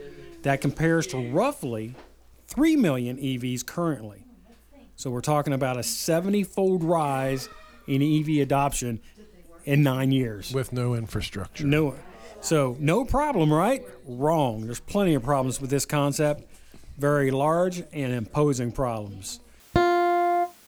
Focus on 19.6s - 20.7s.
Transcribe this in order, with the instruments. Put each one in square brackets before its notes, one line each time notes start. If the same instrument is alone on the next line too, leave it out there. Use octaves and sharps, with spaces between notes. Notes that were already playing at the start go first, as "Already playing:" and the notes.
[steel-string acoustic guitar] F4